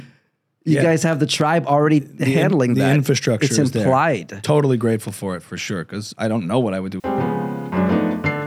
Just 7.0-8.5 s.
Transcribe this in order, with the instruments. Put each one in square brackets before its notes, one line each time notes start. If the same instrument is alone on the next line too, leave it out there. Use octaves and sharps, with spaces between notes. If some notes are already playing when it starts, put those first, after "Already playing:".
[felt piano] G3 G#3 C4
C#3 F3 G#3 B3
F#2 F#3 G#3 D4
F3 A3 B3 D4 D#4
D3 A4 C7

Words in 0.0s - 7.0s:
you. Yeah. guys have the tribe already handling the that infrastructure it's is there. implied Totally grateful for it for sure because I don't know what I would do